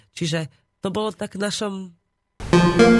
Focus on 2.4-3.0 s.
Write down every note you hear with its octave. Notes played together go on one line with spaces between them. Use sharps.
F3
A#3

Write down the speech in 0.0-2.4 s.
Čiže to bolo tak našom